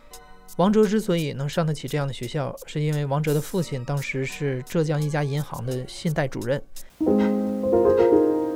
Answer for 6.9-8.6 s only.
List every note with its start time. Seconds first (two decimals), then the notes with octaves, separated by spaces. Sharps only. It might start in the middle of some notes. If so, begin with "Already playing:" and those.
7.00 D#4
7.06 G#3 C4
7.63 C5
7.72 F4 A#4
7.85 G#4 C5
7.98 F4 A#4
8.12 D#4 G#4